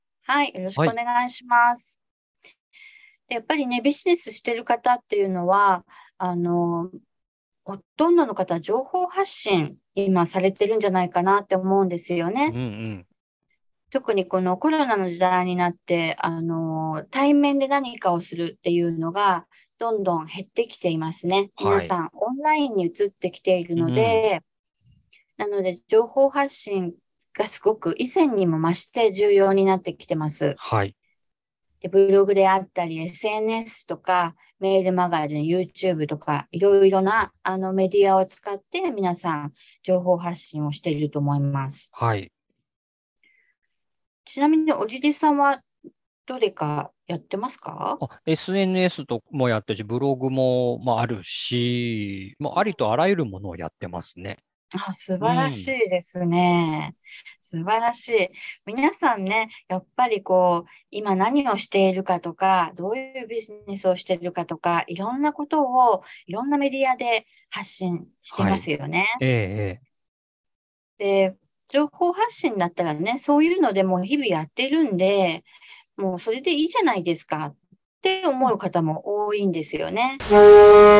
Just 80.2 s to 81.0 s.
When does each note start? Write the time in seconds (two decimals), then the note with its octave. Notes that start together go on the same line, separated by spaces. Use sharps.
80.30 G#3 G#4
80.73 G#3